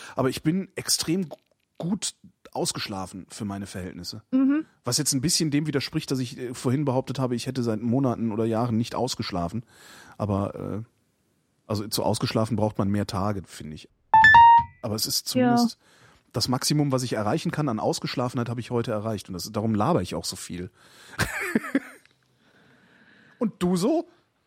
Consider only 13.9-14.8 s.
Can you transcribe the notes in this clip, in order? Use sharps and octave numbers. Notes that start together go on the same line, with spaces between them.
A5
A6
A#5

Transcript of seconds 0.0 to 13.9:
Aber ich bin extrem gut ausgeschlafen für meine Verhältnisse. Mhm. Was jetzt ein bisschen dem widerspricht, dass ich äh, vorhin behauptet habe, ich hätte seit Monaten oder Jahren nicht ausgeschlafen. Aber äh, also zu ausgeschlafen braucht man mehr Tage, finde ich.